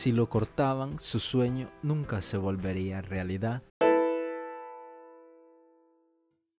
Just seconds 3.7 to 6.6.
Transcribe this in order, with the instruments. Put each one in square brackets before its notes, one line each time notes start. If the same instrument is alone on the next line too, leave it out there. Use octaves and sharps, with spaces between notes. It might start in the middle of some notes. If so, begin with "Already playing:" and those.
[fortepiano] E4 A4 B4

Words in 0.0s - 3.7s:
si lo cortaban su sueño nunca se volvería realidad.